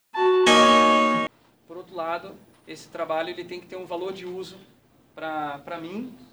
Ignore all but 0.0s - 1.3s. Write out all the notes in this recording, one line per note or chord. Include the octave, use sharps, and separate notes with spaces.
F#4 A5
A#3 D#4 C#5 G#5 C#6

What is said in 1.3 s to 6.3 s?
Por outro lado, esse trabalho ele tem que ter um valor de uso para mim